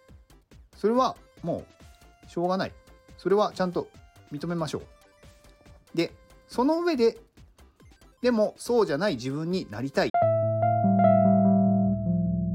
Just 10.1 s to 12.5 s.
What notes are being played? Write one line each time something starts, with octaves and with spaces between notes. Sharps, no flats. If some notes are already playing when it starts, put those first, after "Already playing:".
F5
A2 E5
A2
A2 F5
G3
F5
A2 E5
G3
G3
A2
C#2
F3
C#2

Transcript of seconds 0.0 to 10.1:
それはもうしょうがない。それはちゃんと認めましょう。でその上ででもそうじゃない自分になりたい。